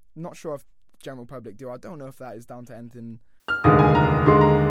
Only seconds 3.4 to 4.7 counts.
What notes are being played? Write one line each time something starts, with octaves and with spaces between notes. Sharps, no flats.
F6
F1 D#2 D3 G#3 D#6
G#5
A#5
D#2 D3 G#3 C6
A#5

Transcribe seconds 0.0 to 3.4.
Not sure if general public do. I don't know if that is down to anything